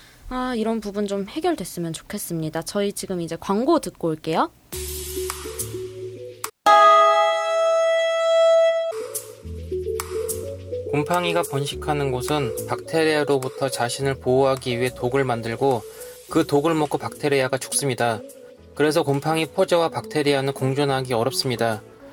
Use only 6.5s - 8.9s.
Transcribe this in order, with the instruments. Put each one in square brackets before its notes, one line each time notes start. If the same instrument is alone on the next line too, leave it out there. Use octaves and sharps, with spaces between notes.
[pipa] G#4 [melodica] E5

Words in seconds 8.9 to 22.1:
곰팡이가 번식하는 곳은 박테리아로부터 자신을 보호하기 위해 독을 만들고 그 독을 먹고 박테리아가 죽습니다. 그래서 곰팡이 포자와 박테리아는 공존하기 어렵습니다.